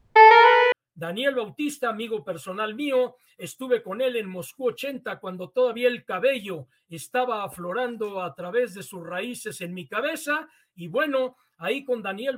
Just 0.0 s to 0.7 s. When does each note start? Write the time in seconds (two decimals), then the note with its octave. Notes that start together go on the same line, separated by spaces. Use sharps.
0.16 A4
0.31 A#4
0.44 B4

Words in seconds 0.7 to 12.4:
Daniel Bautista, amigo personal mío, estuve con él en Moscú 80 cuando todavía el cabello estaba aflorando a través de sus raíces en mi cabeza y bueno, ahí con Daniel